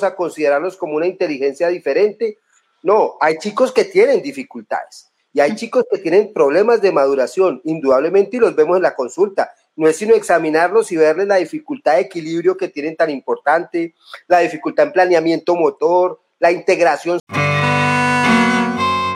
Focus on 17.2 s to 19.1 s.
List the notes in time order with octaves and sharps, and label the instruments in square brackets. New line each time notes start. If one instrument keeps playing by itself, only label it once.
[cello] G2 D3
[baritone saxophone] B3
[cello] F#3 A#3
F#2 C5